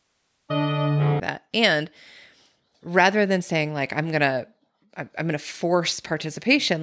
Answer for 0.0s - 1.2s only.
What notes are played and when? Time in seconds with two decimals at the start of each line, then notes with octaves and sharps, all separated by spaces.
0.50 D3 D4 D#5
0.77 D3
0.99 F2 G#2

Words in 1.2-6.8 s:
that. And rather than saying like I'm going to I'm going to force participation,